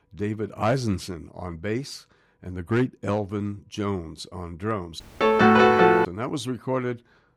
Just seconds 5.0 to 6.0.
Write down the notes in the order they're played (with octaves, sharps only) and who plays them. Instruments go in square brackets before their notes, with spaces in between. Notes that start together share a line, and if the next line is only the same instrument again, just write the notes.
[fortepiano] A3 A4 C#5
A2 F#4 A4
B4
A3 F#4 A4
F3 F#4 A4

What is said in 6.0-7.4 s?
And that was recorded